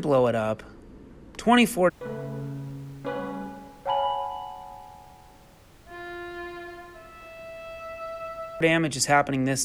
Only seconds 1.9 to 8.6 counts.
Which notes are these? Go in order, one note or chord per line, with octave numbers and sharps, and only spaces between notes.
C#3 A3 B4
G3 A3 C#4 B4
C#5 F#5 G#5 A5 B5 F#7
F4
E5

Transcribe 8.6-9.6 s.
damage is happening this